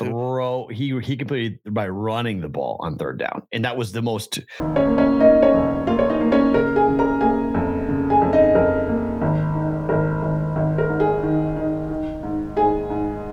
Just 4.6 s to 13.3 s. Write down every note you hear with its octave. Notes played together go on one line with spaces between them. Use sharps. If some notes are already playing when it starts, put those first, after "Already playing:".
Already playing: F1 D#2
C#4 C#5
A#3
C#4 C#5
A#3 D#4 D#5
C#4 C#5
F1
A#3 F4 F5
C#5
D#4 D#5
A#3
C#4 C#5
C#3 A#4
G#4 G#5
C#3
A#4 A#5
A#3 G#4 G#5
F2
C#3
G#4 G#5
F2
D#4 D#5
F2 A#4
A#3
G#1
D#3
G#1 A#4
G#1
G#1
A#4
G#2
G#4
D#3
D#3
D#3
G#2
G#2 G#4 G#5
G#2